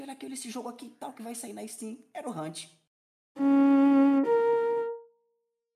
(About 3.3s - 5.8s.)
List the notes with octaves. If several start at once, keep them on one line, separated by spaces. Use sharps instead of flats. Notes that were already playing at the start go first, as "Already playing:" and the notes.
C#4
A#4